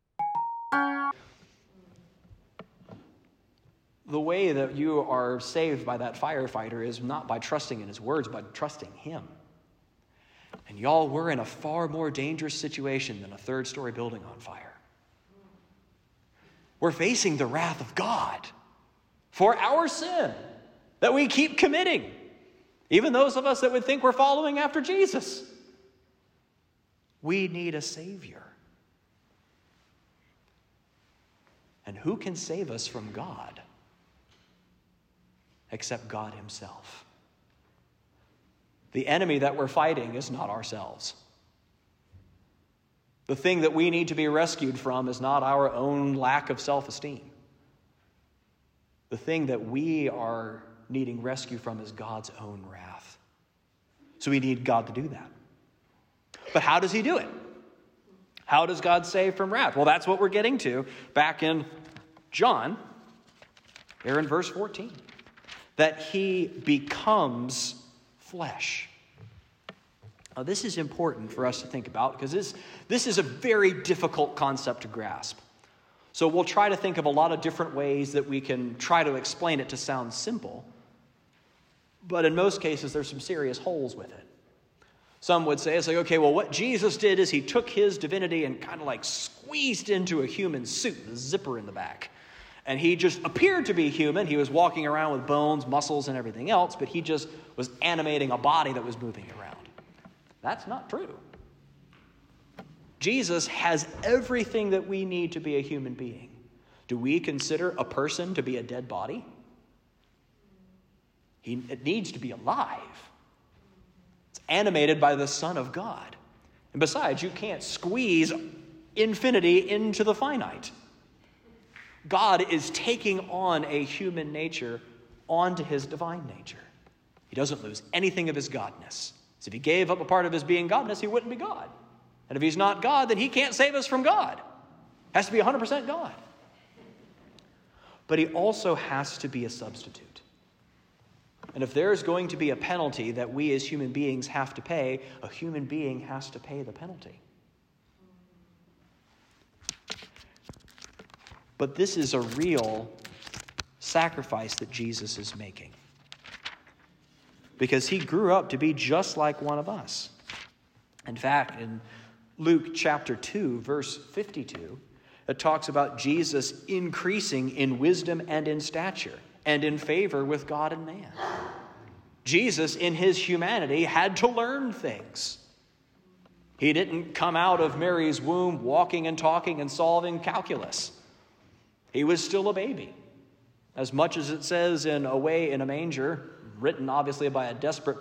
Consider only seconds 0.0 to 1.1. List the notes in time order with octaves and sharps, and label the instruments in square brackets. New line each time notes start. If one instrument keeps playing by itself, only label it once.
[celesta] G#5
A#5
[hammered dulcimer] C#4 G5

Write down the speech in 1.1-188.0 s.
The way that you are saved by that firefighter is not by trusting in his words, but trusting him. And y'all, we're in a far more dangerous situation than a third story building on fire. We're facing the wrath of God for our sin that we keep committing, even those of us that would think we're following after Jesus. We need a Savior. And who can save us from God except God Himself? The enemy that we're fighting is not ourselves. The thing that we need to be rescued from is not our own lack of self esteem. The thing that we are needing rescue from is God's own wrath. So we need God to do that. But how does He do it? How does God save from wrath? Well, that's what we're getting to back in John, there in verse 14. That He becomes flesh. Now, this is important for us to think about because this, this is a very difficult concept to grasp. So, we'll try to think of a lot of different ways that we can try to explain it to sound simple. But in most cases, there's some serious holes with it. Some would say, it's like, okay, well, what Jesus did is he took his divinity and kind of like squeezed into a human suit, the zipper in the back. And he just appeared to be human. He was walking around with bones, muscles, and everything else, but he just was animating a body that was moving around. That's not true. Jesus has everything that we need to be a human being. Do we consider a person to be a dead body? He, it needs to be alive. It's animated by the Son of God. And besides, you can't squeeze infinity into the finite. God is taking on a human nature onto his divine nature. He doesn't lose anything of his godness. If he gave up a part of his being godness, he wouldn't be God. And if he's not God, then he can't save us from God. Has to be 100% God. But he also has to be a substitute. And if there is going to be a penalty that we as human beings have to pay, a human being has to pay the penalty. But this is a real sacrifice that Jesus is making because he grew up to be just like one of us. In fact, in Luke chapter 2, verse 52, it talks about Jesus increasing in wisdom and in stature and in favor with God and man. Jesus, in his humanity, had to learn things. He didn't come out of Mary's womb walking and talking and solving calculus. He was still a baby. As much as it says in Away in a Manger, written obviously by a desperate